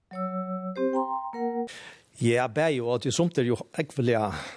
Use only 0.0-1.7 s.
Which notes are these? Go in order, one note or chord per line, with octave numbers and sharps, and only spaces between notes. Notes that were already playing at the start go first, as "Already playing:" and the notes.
F#3 C#5 E6
C4 G4 C5
G5 A#5 C6
A#3 A#4 F#5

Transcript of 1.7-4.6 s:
Ja, bæg jo, at jo somt er jo ekvelige,